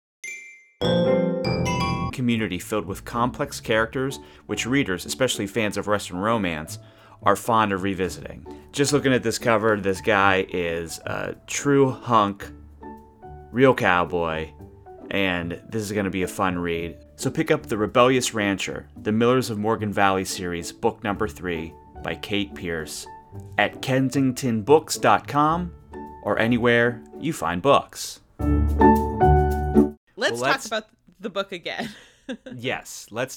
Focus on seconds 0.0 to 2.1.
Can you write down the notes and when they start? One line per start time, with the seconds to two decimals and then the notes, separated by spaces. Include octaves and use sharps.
0.24 C7 D7
0.81 G2 A#2 F3 B4 C5
1.04 F3 G3 C4
1.45 E1 C2 F2 G5
1.66 B5 C7 E7
1.80 G5 C#6